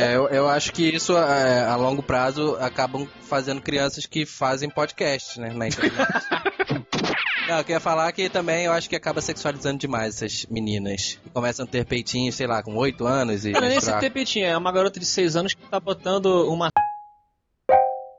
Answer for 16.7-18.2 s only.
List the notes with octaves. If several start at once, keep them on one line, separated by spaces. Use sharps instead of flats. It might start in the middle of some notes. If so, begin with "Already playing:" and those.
G#5
C5 D#5 F#5 G5